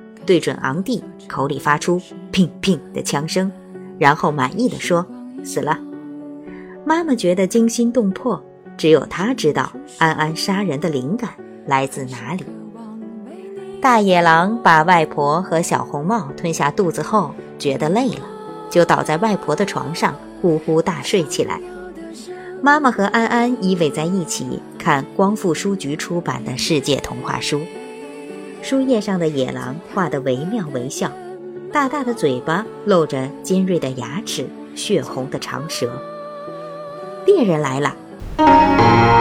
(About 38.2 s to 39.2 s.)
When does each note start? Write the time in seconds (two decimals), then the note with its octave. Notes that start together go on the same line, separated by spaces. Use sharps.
38.39 D#4
38.47 F#3 C#4
38.78 A#2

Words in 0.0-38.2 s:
对准昂弟，口里发出“砰砰”的枪声，然后满意的说：“死了。”妈妈觉得惊心动魄，只有她知道安安杀人的灵感来自哪里。大野狼把外婆和小红帽吞下肚子后，觉得累了，就倒在外婆的床上呼呼大睡起来。妈妈和安安依偎在一起看光复书局出版的世界童话书，书页上的野狼画得惟妙惟肖，大大的嘴巴露着尖锐的牙齿，血红的长舌。猎人来了，